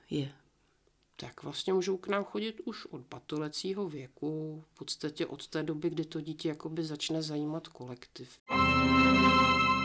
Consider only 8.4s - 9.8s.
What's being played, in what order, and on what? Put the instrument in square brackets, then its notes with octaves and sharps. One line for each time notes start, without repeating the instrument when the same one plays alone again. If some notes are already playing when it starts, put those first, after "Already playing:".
[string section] E2 C3 G3 C4 C6 E6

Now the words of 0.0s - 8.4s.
je? Tak vlastně můžou k nám chodit už od batolecího věku, v podstatě od té doby, kdy to dítě jakoby začne zajímat kolektiv.